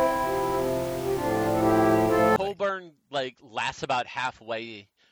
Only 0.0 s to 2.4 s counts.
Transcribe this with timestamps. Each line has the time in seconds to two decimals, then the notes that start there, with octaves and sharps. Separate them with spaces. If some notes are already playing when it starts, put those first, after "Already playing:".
Already playing: C4 E4
0.20 C3 F3
1.04 G4
1.13 A2 F3 D4 F4
1.53 A4
1.61 E4 G4
2.08 A2 F3 F4 A4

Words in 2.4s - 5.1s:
Coburn like lasts about halfway